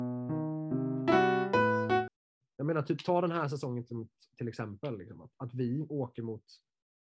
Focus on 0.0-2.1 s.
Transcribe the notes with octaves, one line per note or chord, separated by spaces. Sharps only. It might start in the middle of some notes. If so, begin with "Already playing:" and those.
Already playing: B2
D#3
C3
E4
G3 F#4
A2 B4
F#4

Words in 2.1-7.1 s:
jag menar, typ ta den här säsongen till, till exempel. Liksom, att, att vi åker mot